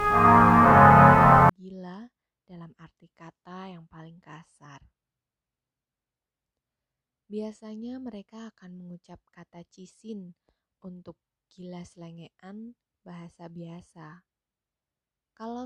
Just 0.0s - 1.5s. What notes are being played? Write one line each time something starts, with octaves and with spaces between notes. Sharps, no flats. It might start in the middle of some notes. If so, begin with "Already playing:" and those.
Already playing: G#4
G#2 F3 A#3
F#2 C#3 F3 G#3 B3 A4
F2 C#3 F3 A3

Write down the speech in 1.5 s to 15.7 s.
gila dalam arti kata yang paling kasar. Biasanya mereka akan mengucap kata cisin untuk gila selengean bahasa biasa. Kalau